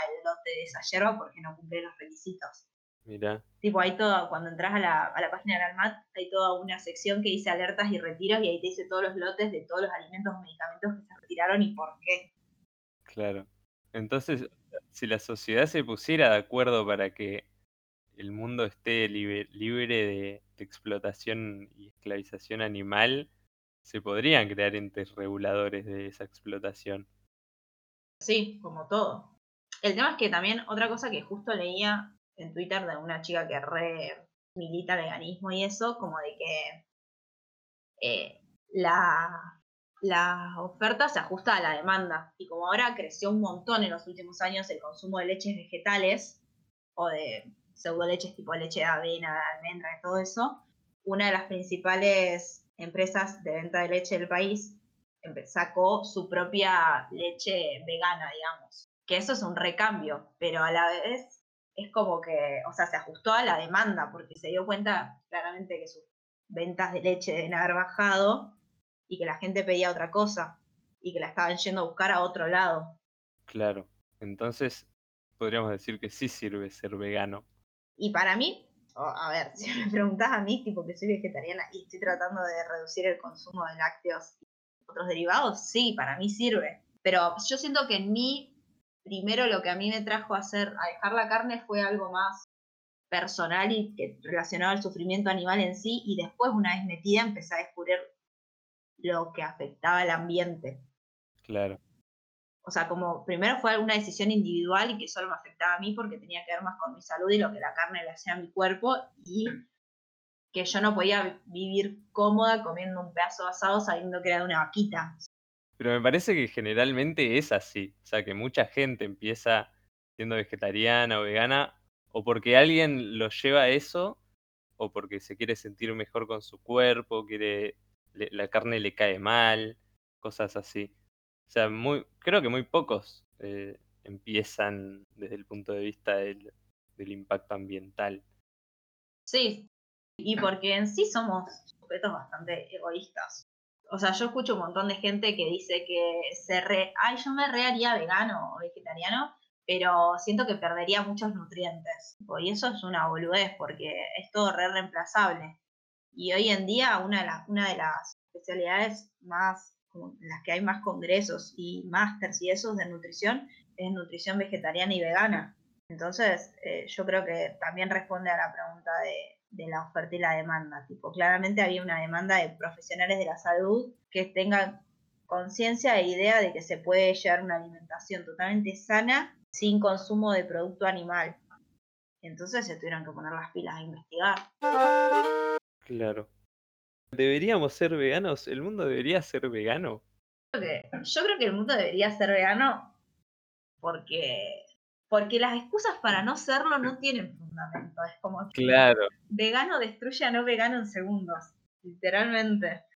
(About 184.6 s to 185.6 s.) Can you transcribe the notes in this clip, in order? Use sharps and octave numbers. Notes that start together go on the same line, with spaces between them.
D4 C5
C4 A#4
D4 C5
D4 G#4
D#4 A#4